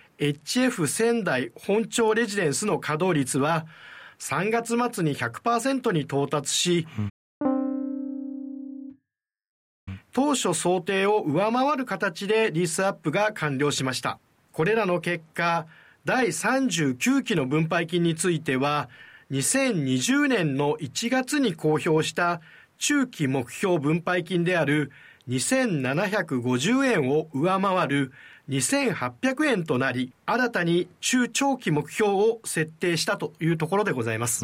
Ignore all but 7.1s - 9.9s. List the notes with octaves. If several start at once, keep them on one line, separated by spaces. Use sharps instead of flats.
C4 D4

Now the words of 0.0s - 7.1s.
HF 仙台本町レジデンスの稼働率は、3月末に100%に到達し、